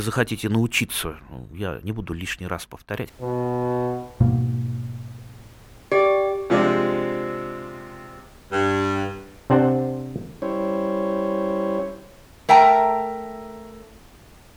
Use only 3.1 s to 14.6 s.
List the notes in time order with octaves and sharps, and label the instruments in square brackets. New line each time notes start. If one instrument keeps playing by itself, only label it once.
[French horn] B2
[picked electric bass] G#2 B2 A#3
[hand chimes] G4 [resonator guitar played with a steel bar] D5
[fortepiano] C3 F3 G#3 C4 D4
[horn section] G2
[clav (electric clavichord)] C3 C4 D4 C5 F#5
[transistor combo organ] G3 C#4 E4 C5 C#5
[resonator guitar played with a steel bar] A3 A#4 E5 G5 A5 A#5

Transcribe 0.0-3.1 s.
захотите научиться, ну, я не буду лишний раз повторять,